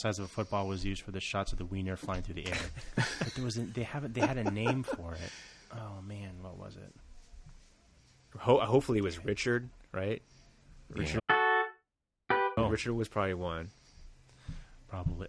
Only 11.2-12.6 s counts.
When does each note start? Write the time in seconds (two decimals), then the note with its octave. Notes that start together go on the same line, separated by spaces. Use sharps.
11.30 F#4 A4
12.30 G4 B4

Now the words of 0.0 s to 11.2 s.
size of a football, was used for the shots of the wiener flying through the air. but there was a, they haven't they had a name for it. Oh man, what was it? ho- hopefully it was Richard, right? Richard